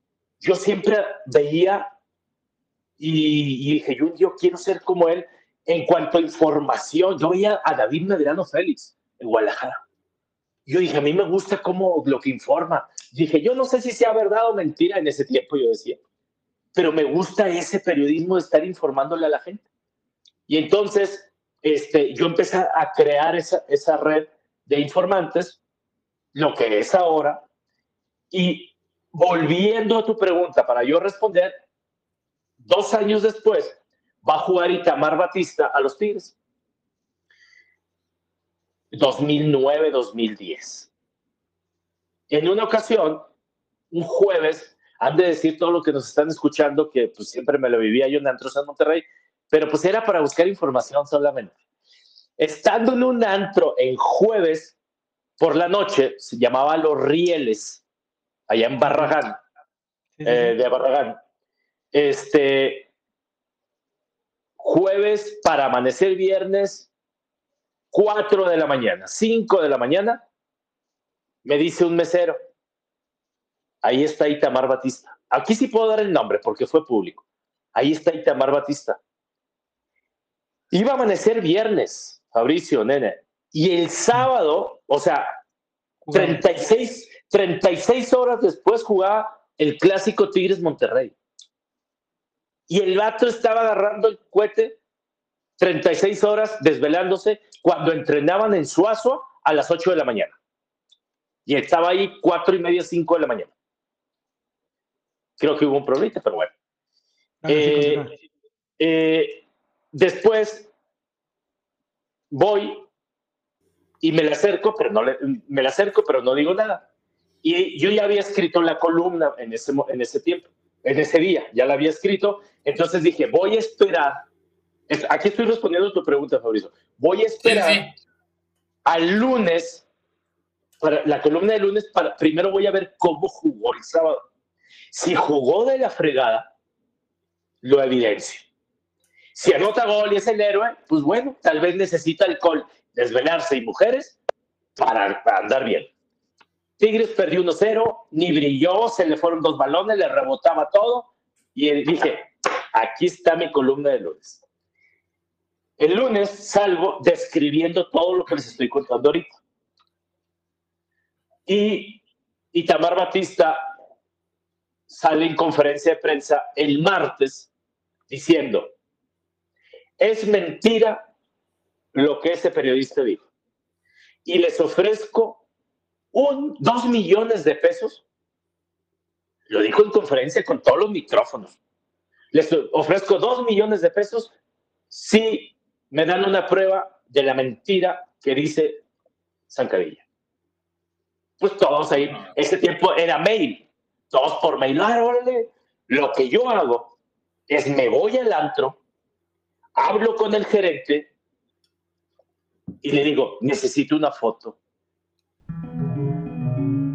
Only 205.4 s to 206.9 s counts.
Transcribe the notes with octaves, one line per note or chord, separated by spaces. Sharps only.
E3
B3
C#3 E3
B2
C#3 D4
E3
B3
B2 D3
C#4
D3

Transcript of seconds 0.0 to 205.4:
Yo siempre veía y, dije, yo, yo quiero ser como él en cuanto a información. Yo veía a David Medrano Félix en Guadalajara. Yo dije, a mí me gusta cómo lo que informa. Dije, yo no sé si sea verdad o mentira en ese tiempo, yo decía, pero me gusta ese periodismo de estar informándole a la gente. Y entonces, este, yo empecé a crear esa, esa red de informantes lo que es ahora. Y volviendo a tu pregunta, para yo responder, dos años después va a jugar Itamar Batista a los Tigres. 2009-2010. En una ocasión, un jueves, han de decir todo lo que nos están escuchando, que pues siempre me lo vivía yo en Antros en Monterrey, pero pues era para buscar información solamente. Estando en un antro en jueves, por la noche, se llamaba Los Rieles, allá en Barragán, eh, de Barragán. Este, jueves para amanecer viernes, 4 de la mañana, 5 de la mañana, me dice un mesero, ahí está Itamar Batista. Aquí sí puedo dar el nombre porque fue público. Ahí está Itamar Batista. Iba a amanecer viernes, Fabricio, nene. Y el sábado, o sea, 36, 36 horas después jugaba el clásico Tigres Monterrey. Y el vato estaba agarrando el cohete 36 horas desvelándose cuando entrenaban en Suazo a las 8 de la mañana. Y estaba ahí cuatro y media, 5 de la mañana. Creo que hubo un problema, pero bueno. Ah, eh, eh, después voy y me le acerco, pero no le, me le acerco, pero no digo nada. Y yo ya había escrito la columna en ese, en ese tiempo, en ese día, ya la había escrito. Entonces dije, voy a esperar. Aquí estoy respondiendo a tu pregunta, Fabrizio. Voy a esperar al lunes, para la columna de lunes, para, primero voy a ver cómo jugó el sábado. Si jugó de la fregada, lo evidencio. Si anota gol y es el héroe, pues bueno, tal vez necesita alcohol, desvelarse y mujeres para, andar bien. Tigres perdió 1-0, ni brilló, se le fueron dos balones, le rebotaba todo y él dije, aquí está mi columna de lunes. El lunes salgo describiendo todo lo que les estoy contando ahorita. Y Itamar Batista sale en conferencia de prensa el martes diciendo, es mentira lo que ese periodista dijo. Y les ofrezco un, dos millones de pesos. Lo dijo en conferencia con todos los micrófonos. Les ofrezco dos millones de pesos si me dan una prueba de la mentira que dice Zancadilla. Pues todos ahí, ese tiempo era mail, todos por mail. Ah, lo que yo hago es me voy al antro, hablo con el gerente y le digo, necesito una foto